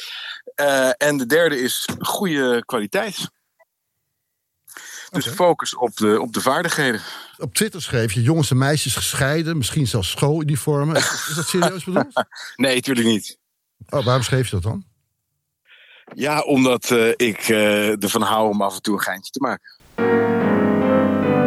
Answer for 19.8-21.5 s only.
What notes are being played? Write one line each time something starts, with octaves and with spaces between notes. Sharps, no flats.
A2 F#3 A#3 C#4 A#4
G2 E3 G#3 C4
G2 E3 G#3 C4 C5
D3 G3 B3 B4